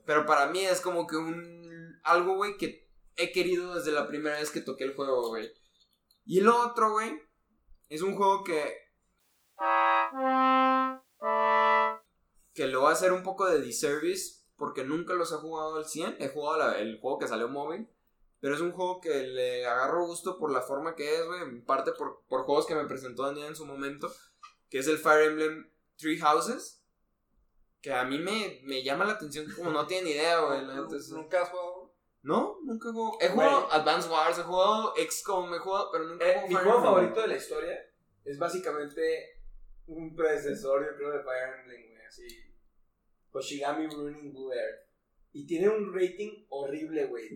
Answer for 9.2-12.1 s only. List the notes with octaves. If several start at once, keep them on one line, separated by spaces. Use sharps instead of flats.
E4 C#5 G5 A#5 D#6
C4
A3 D5 E5 B5